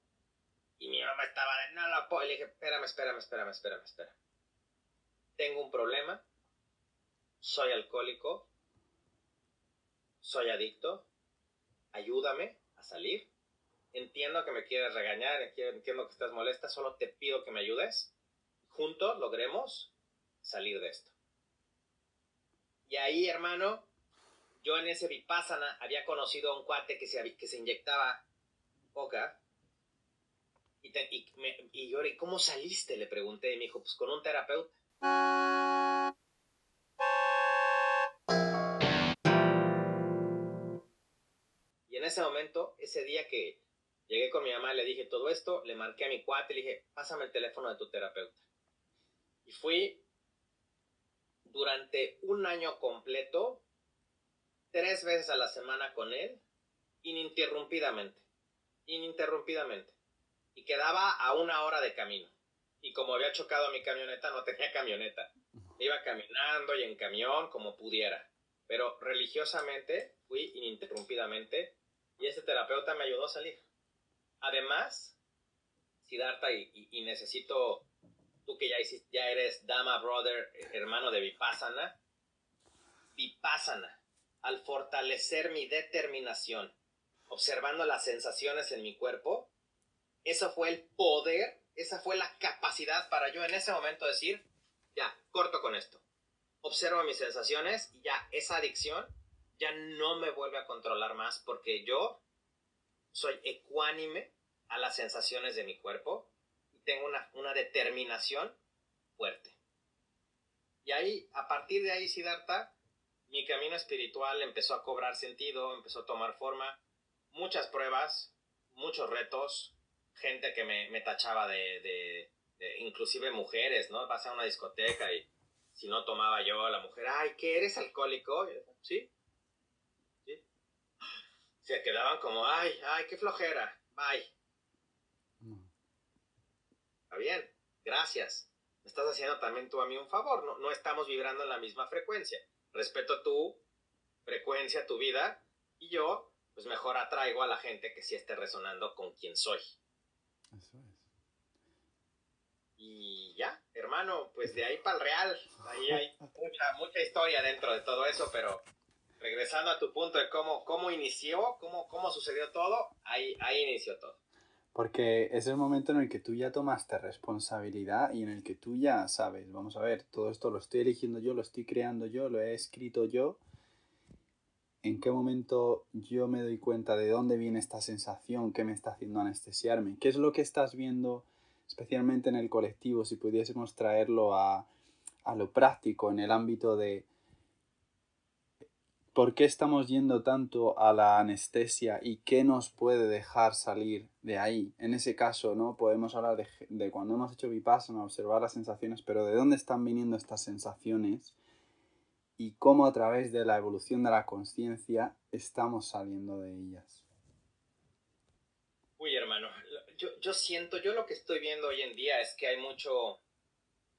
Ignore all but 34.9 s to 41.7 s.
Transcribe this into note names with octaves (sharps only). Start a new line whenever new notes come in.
C#4 F#4 G#5 F#6
C5 C#5 G#5 A5
A#1 C4 E4
D#5 F5 C#6
G1 E2 D4
A#2 E3 F3 G3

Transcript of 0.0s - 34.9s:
y mi mamá estaba de, no lo puedo, y le dije, espérame, espérame, espérame, espérame, espérame. Tengo un problema, soy alcohólico, soy adicto, ayúdame a salir. Entiendo que me quieres regañar, entiendo que estás molesta, solo te pido que me ayudes. Juntos logremos salir de esto. Y ahí, hermano, yo en ese Vipassana había conocido a un cuate que se, que se inyectaba coca. Y, y, yo, ¿cómo saliste? Le pregunté. Y me dijo, pues con un terapeuta.